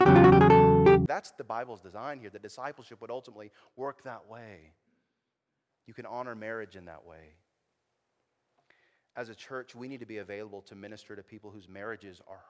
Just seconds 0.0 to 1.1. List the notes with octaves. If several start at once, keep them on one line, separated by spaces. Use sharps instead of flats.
F#4
E2 C#3 F#3 G4
F4
F#4
G4
G#4
A4
G4